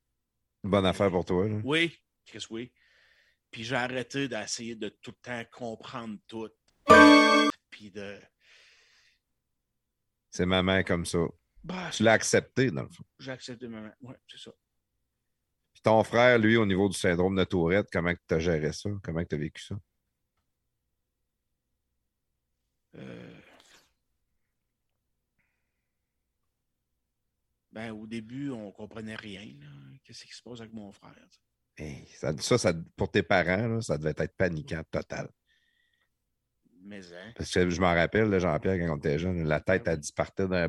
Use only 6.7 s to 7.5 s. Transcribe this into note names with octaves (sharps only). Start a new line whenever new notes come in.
A3 D4 A4 B4 D#5 C#6 D6 G6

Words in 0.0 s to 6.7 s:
Bonne affaire pour toi. là. Oui, Chris, oui. Puis j'ai arrêté d'essayer de tout le temps comprendre tout.